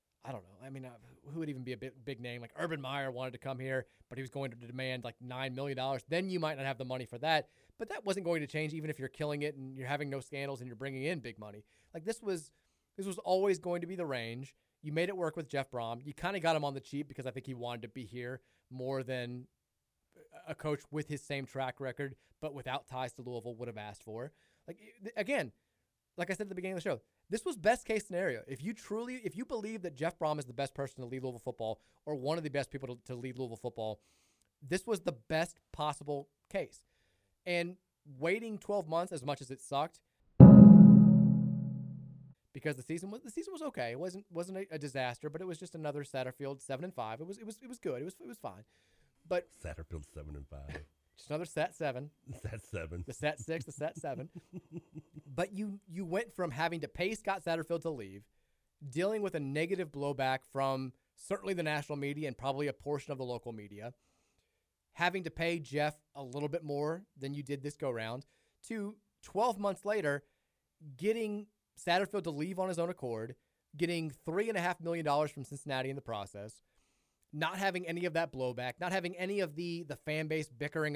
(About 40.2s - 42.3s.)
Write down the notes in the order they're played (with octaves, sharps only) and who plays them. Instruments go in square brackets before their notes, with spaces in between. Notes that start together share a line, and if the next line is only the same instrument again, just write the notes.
[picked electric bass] C3 E3 F#3 G#3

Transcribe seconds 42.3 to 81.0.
because the season was the season was okay. It wasn't wasn't a, a disaster, but it was just another Satterfield seven and five. It was it was it was good. It was it was fine. But Satterfield seven and five. just another set seven. Set seven. The set six, the set seven. but you you went from having to pay Scott Satterfield to leave, dealing with a negative blowback from certainly the national media and probably a portion of the local media, having to pay Jeff a little bit more than you did this go round, to 12 months later, getting Satterfield to leave on his own accord, getting $3.5 million from Cincinnati in the process, not having any of that blowback, not having any of the the fan base bickering